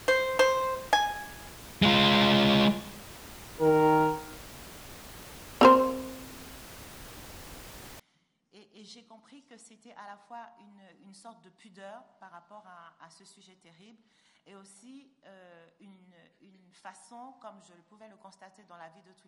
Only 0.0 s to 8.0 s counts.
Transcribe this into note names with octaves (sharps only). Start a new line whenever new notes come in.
C5
C5
G#5
G#3 F4
D#3 A#4
C4 A#4 C5